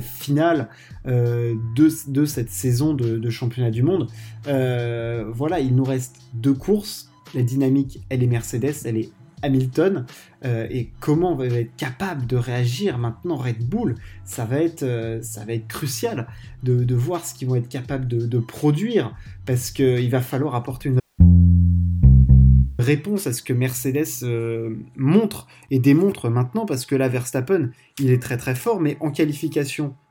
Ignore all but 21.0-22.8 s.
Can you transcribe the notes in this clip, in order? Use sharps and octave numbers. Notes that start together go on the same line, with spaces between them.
F2
C2
C2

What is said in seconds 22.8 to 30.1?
réponse à ce que Mercedes euh, montre et démontre maintenant parce que là Verstappen il est très très fort mais en qualification